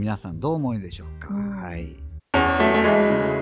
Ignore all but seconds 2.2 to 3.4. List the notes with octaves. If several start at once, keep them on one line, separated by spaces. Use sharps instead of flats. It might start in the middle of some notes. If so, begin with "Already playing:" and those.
E2 C#4
F#3 A3
A3
E3 G#3
C#3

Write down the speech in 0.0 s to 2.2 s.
皆さんどう思いでしょうか、うん。はい。